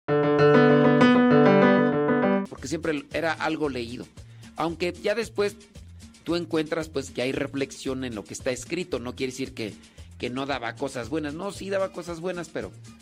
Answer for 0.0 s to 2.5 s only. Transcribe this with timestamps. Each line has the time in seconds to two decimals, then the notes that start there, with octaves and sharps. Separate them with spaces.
0.08 D3
0.23 D3
0.39 D3
0.54 B3
0.69 D3
0.84 B3
1.01 B3
1.15 B3
1.31 D3
1.46 G3
1.62 B3
1.77 D3
1.92 D3
2.08 B3
2.22 G3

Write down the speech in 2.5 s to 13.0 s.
porque siempre era algo leído. Aunque ya después tú encuentras pues que hay reflexión en lo que está escrito, no quiere decir que, que no daba cosas buenas, no, sí daba cosas buenas, pero